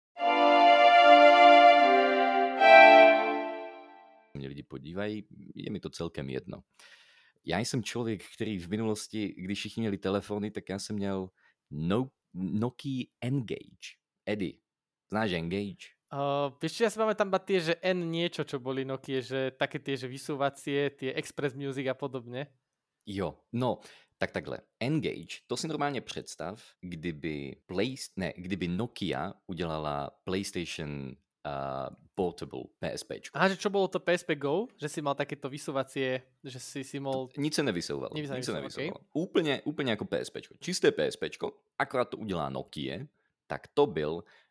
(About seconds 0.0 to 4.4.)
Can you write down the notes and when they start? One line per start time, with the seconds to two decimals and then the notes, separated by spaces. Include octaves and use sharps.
0.21 B3 D4 F4 A4 D5 F5
1.00 D4 F4 A4
1.80 C4 G4
2.59 A3 D4 F4 A4 E5 G5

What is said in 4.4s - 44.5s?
mě lidi podívají, je mi to celkem jedno. Já jsem člověk, který v minulosti, když všichni měli telefony, tak já jsem měl no, Nokia Engage. Eddie, znáš Engage? Uh, vieš, ja si pamätám tie, že N niečo, čo boli Nokia, že také tie, že vysúvacie, tie Express Music a podobne. Jo, no, tak takhle. Engage, to si normálně představ, kdyby, Play, ne, kdyby Nokia udělala PlayStation uh, Portable PSP. Aha, že čo bolo to PSP Go? Že si mal takéto vysúvacie, že si si mohol... Nic se nevysouval. Nic se nevysouval. Okay. Úplně, úplně jako PSP. Čisté PSP, akorát to udělá Nokia, tak to byl